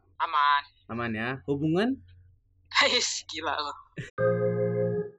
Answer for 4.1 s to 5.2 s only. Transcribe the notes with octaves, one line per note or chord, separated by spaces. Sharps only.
A#2 F3 G#4 C5